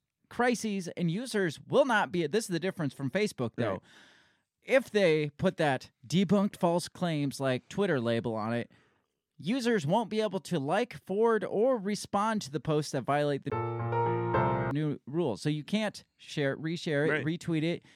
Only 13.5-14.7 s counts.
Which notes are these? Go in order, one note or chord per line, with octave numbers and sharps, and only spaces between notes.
A#2 A4
A#2
A#4
F3
C2 A4 C5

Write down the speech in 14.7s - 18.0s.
new rules. So you can't share it, reshare it, Right. retweet it.